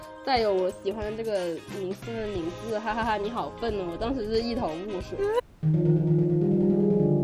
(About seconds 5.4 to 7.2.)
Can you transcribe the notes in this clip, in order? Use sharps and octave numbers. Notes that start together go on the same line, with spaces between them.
D#3
F3
D#3
F3
D#3
F3
D#3
G3
F3
G3
G#3
G3
F3
D3